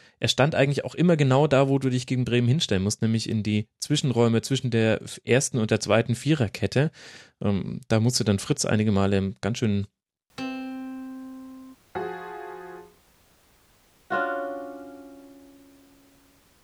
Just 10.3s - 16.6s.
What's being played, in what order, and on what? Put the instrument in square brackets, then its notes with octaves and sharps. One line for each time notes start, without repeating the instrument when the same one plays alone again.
[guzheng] C4
[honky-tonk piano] F3 F#4 G#4
[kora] C#4 D4 F4 F#4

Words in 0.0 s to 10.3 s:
er stand eigentlich auch immer genau da, wo du dich gegen Bremen hinstellen musst, nämlich in die Zwischenräume zwischen der ersten und der zweiten Viererkette. Ähm, da musste dann Fritz einige Male ganz schön,